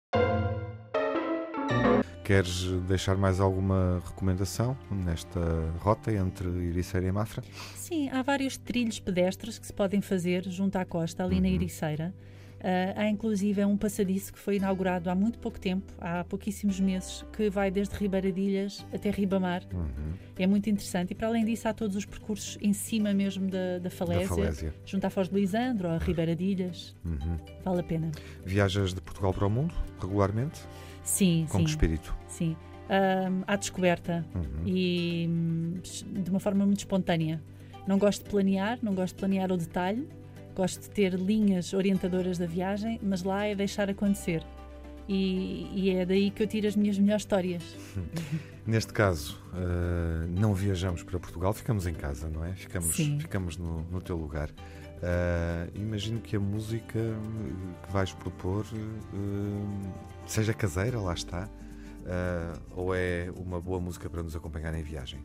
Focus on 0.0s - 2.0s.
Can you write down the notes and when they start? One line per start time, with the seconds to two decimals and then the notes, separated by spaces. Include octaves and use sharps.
0.13 F#2 A2 B4 C5 F5
0.94 C#4 A4 D#5
1.15 E4 C5 E5
1.54 C#4 A4
1.69 A#1 B2 D5 A5 A#6
1.84 G#3 B3 C4 F4 C#5 D5